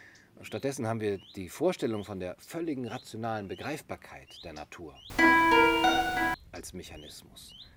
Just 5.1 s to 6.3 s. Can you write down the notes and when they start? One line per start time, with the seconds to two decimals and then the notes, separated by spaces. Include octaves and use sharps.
5.19 E4
5.51 A#4
5.84 F#5
6.17 E4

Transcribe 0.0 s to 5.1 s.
Stattdessen haben wir die Vorstellung von der völligen rationalen Begreifbarkeit der Natur